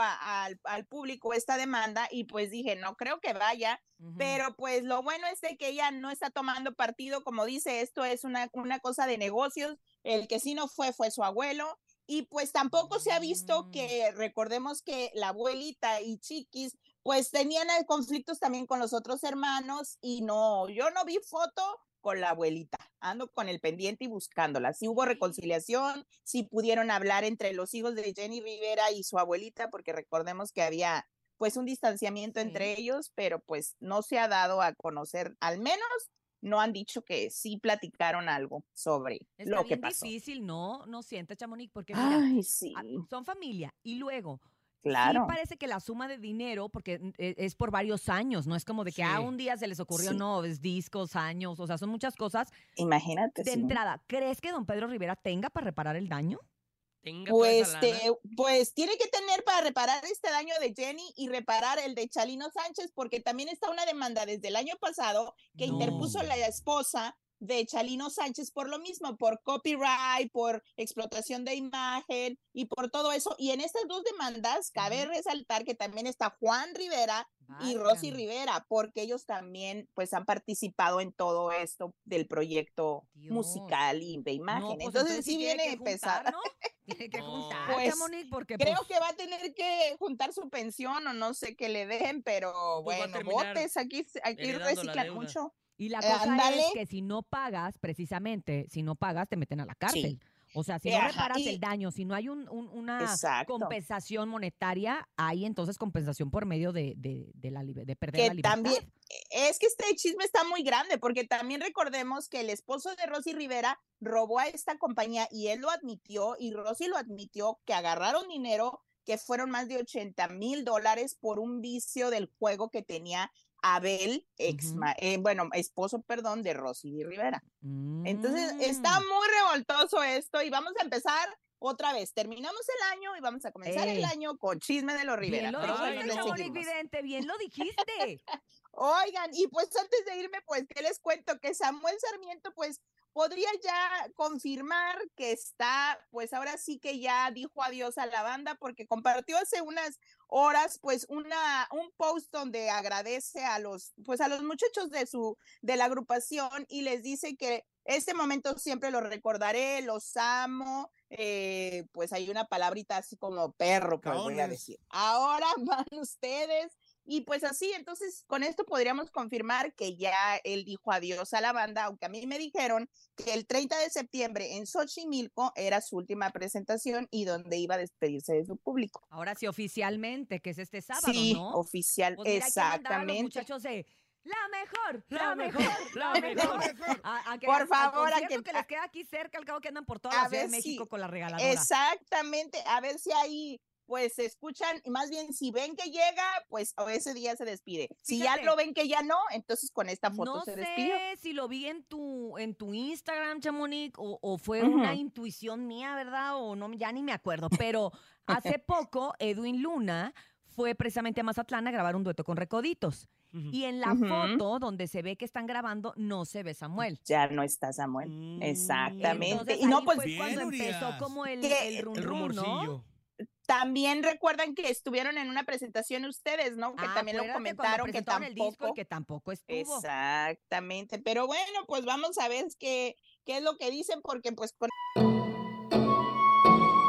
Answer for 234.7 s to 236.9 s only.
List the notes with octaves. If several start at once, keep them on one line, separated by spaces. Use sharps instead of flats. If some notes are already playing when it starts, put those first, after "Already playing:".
Already playing: B5
B1 A2 A3
B2 A3 C#4 E4
C#6
B5
C#6
A1 A2 F#3 C#4 E4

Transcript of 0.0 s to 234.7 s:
a- al, al público esta demanda y pues dije, no creo que vaya, pero pues lo bueno es de que ella no está tomando partido, como dice, esto es una, una cosa de negocios, el que sí no fue fue su abuelo. Y pues tampoco se ha visto que, recordemos que la abuelita y Chiquis, pues tenían eh, conflictos también con los otros hermanos y no, yo no vi foto con la abuelita, ando con el pendiente y buscándola. Si hubo reconciliación, si pudieron hablar entre los hijos de Jenny Rivera y su abuelita, porque recordemos que había pues un distanciamiento entre ellos, pero pues no se ha dado a conocer, al menos no han dicho que sí platicaron algo sobre Está lo que bien pasó. difícil, ¿no? No siente, Chamonix, porque mira, Ay, sí. son familia. Y luego, Claro. sí parece que la suma de dinero, porque mm, e- es por varios años, no es como de que, ah, Sí. un día se les ocurrió, Sí. no, es discos, años, o sea, son muchas cosas. Imagínate. De sí. entrada, ¿crees que don Pedro Rivera tenga para reparar el daño? Tenga Pues, te- pues tiene que tener para reparar este daño de Jenny y reparar el de Chalino Sánchez, porque también está una demanda desde el año pasado que No. interpuso la esposa de Chalino Sánchez por lo mismo, por copyright, por explotación de imagen y por todo eso. Y en estas dos demandas cabe resaltar que también está Juan Rivera y Rosy. Rivera, porque ellos también pues han participado en todo esto del proyecto Dios. musical y de imagen. No, pues, entonces, sí tiene viene pesado. ¿no? Tiene que juntar, Pues, Chamonix, porque Creo pues, que va a tener que juntar su pensión o no sé qué le den, pero Pues bueno, botes, aquí, aquí reciclan mucho. Y la Eh, cosa es que si no pagas, precisamente, si no pagas, te meten a la cárcel. O sea, si Eh, no reparas y- el daño, si no hay un- un- una Exacto. compensación monetaria, hay entonces compensación por medio de, de, de la, de perder la que libertad. también es que este chisme está muy grande porque también recordemos que el esposo de Rosy Rivera robó a esta compañía y él lo admitió y Rosy lo admitió que agarraron dinero que fueron más de 80 mil dólares por un vicio del juego que tenía Abel, ex, eh, bueno, esposo, perdón, de Rosy Di Rivera. Entonces, está Mm. muy revoltoso esto y vamos a empezar otra vez. Terminamos el año y vamos a comenzar Ey. el año con chisme de los Rivera. Bien lo dijiste. Vidente, bien lo dijiste. Oigan, y pues antes de irme, pues, ¿qué les cuento? Que Samuel Sarmiento, pues, podría ya confirmar que está, pues ahora sí que ya dijo adiós a la banda, porque compartió hace unas horas, pues, una, un post donde agradece a los, pues, a los muchachos de su, de la agrupación y les dice que este momento siempre lo recordaré, los amo, eh, pues hay una palabrita así como perro, pues voy a decir. Ahora van ustedes. Y pues así, entonces con esto podríamos confirmar que ya él dijo adiós a la banda, aunque a mí me dijeron que el 30 de septiembre en Xochimilco era su última presentación y donde iba a despedirse de su público. Ahora sí, oficialmente, que es este sábado, Sí, ¿no? oficial, Pues mira, a los exactamente. muchachos de la mejor, la, La mejor, mejor, la mejor. mejor. A- a que- Por favor, a que- que les queda aquí cerca, al cabo que andan por toda A la Ciudad de ver si- México con la regaladora. Exactamente, a ver si ahí pues se escuchan, y más bien si ven que llega, pues ese día se despide. Si ya lo ven que ya no, entonces con esta foto No se sé despidió. si lo vi en tu, en tu Instagram, Chamonix, o, o fue una intuición mía, ¿verdad? O no, ya ni me acuerdo. Pero hace poco, Edwin Luna fue precisamente a Mazatlán a grabar un dueto con Recoditos. Y en la foto donde se ve que están grabando, no se ve Samuel. Ya no está Samuel. Exactamente. Entonces, y no, pues fue cuando empezó como el, el run run, ¿no? También recuerdan que estuvieron en una presentación ustedes, ¿no? Que Ah, también lo comentaron que presentaron el disco y tampoco. que tampoco estuvo. Exactamente. Pero bueno, pues vamos a ver qué, qué es lo que dicen, porque pues con